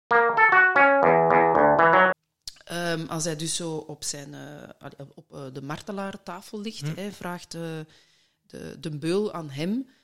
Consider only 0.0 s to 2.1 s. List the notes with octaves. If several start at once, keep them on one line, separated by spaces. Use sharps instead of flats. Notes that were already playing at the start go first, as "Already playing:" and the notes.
A#3
A4
F#4
C#4
E2
E2
D2
E3
F#3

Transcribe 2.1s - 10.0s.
um, als hij dus zo op, zijn, uh, op de martelaartafel ligt, hm. hij vraagt de, de, de beul aan hem